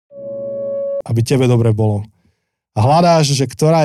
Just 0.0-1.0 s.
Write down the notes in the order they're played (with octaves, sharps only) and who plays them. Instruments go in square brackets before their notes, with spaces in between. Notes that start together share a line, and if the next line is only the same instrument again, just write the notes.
[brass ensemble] C2 A#2 G#3 C#5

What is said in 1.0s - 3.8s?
aby tebe dobre bolo. A hľadáš, že ktorá